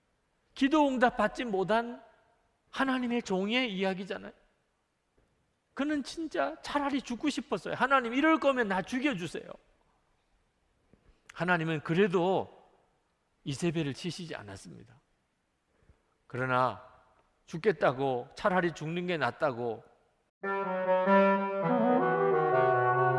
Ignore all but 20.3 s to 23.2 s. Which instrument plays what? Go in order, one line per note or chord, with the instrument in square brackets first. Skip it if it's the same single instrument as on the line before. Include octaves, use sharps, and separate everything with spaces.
[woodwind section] G3
F#3
F#3
G3
G3
E3
[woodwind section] F#3 [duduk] B3
[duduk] A3
[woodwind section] D#3 [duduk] B3
[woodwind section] E3 [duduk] F#4
[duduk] G4
[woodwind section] D#3 [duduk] F#4
[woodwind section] C3
B2
C3